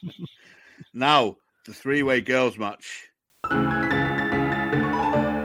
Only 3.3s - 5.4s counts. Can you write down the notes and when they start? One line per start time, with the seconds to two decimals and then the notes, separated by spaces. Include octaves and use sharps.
3.44 E6
3.51 D2 C#3 E3 F#6
3.71 G#6
3.83 B6
3.91 C#2 C#3 E3 A6
4.05 B6
4.18 A6
4.32 C#2 C#3 E3 B6
4.52 A6
4.72 D3 A6
4.76 D2
4.83 C#6
4.93 B5
4.99 G#5
5.03 A5
5.13 D2 D3 D5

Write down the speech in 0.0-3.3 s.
now the three-way girls match.